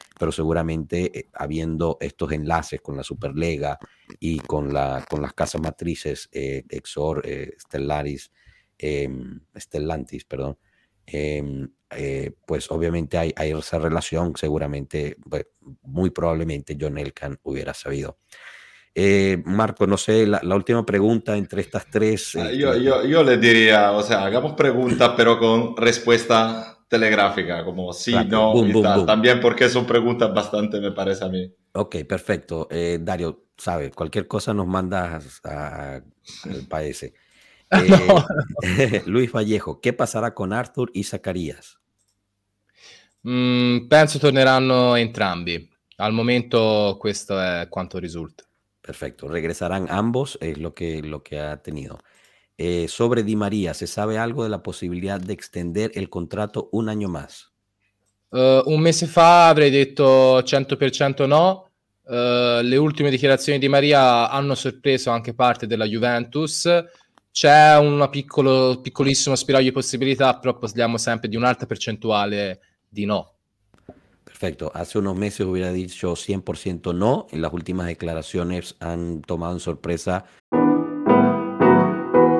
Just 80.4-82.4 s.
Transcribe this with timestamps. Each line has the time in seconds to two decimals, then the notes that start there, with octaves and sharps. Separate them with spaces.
80.52 E3 B3 D4
81.06 A2 G3 B3
81.60 A2 F#3 B3 F#4
82.14 E3 B3 F#4 B4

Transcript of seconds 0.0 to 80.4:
pero seguramente habiendo estos enlaces con la Superlega y con, la, con las casas matrices Exor, Stellaris, Em, Stellantis, perdón, em, eh, pues obviamente hay, hay, esa relación, seguramente, pues, muy probablemente John Elkan hubiera sabido. Eh, Marco, no sé, la, última pregunta entre estas tres. Ah, yo, yo, yo, le diría, o sea, hagamos preguntas, pero con respuesta telegráfica, como sí, no, y tal. También porque son preguntas bastante, me parece a mí. Ok, perfecto. Eh, Dario, sabe, cualquier cosa nos mandas al país. Eh, Luis Vallejo, che passerà con Arthur e Zaccarías? Mm, penso torneranno entrambi. Al momento questo è quanto risulta. Perfecto, regresarán ambos, es lo que, lo que ha tenido. Eh, sobre Di María, ¿se sabe algo de la posibilidad de extender el contrato un año más? Uh, un mese fa avrei detto 100% no. Uh, le ultime dichiarazioni di Maria hanno sorpreso anche parte della Juventus c'è un piccolissimo spiraglio di possibilità, però parliamo sempre di un'alta percentuale di no. Perfecto. Hace unos meses hubiera dicho 100% no. En las últimas declaraciones han tomado en sorpresa